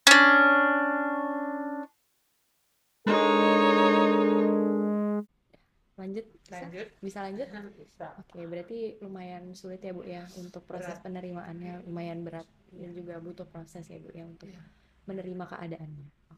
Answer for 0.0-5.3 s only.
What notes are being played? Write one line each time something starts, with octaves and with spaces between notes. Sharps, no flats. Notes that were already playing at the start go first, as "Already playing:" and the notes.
C#4 D4
G#3 D4 D#4 A4 A#4 C#5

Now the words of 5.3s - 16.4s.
Lanjut bisa? lanjut bisa lanjut bisa Oke, berarti lumayan sulit ya Bu ya untuk proses Berat. penerimaannya lumayan berat dan juga butuh proses ya Bu ya untuk Iya. menerima keadaannya.